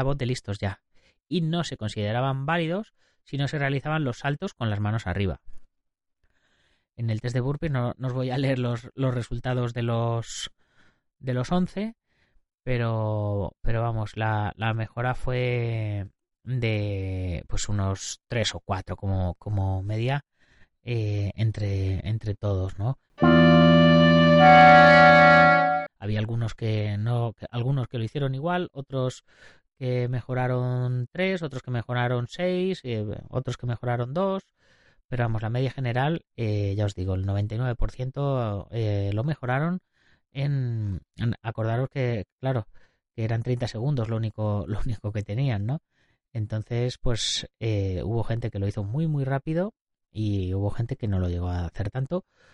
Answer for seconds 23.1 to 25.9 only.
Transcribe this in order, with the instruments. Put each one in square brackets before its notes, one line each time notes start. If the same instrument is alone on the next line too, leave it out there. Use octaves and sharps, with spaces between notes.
[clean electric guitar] E2 F4 [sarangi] D5
[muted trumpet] C#4 [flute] F#5